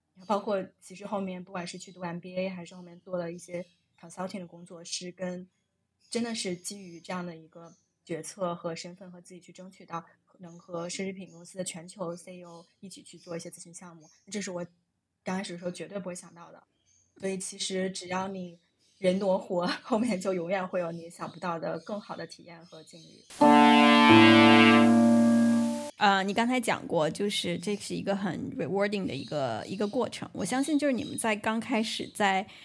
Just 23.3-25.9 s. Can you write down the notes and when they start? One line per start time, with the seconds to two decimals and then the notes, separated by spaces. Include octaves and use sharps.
23.41 D3 A#3 D4
24.09 A2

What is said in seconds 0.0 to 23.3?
包括其实后面不管是去读 MBA，还是后面做了一些 consulting 的工作，是跟 真的是基于这样的一个决策和身份和自己去争取到 能和奢侈品公司的全球 CEO 一起去做一些咨询项目。这是我。刚开始的时候绝对不会想到的，所以其实只要你人多活，后面就永远会有你想不到的更好的体验和经历。